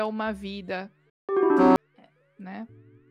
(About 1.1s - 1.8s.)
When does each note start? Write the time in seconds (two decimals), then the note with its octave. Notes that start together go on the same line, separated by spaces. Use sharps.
1.29 G4
1.37 F#4
1.43 E4
1.50 D4
1.58 F#3 C4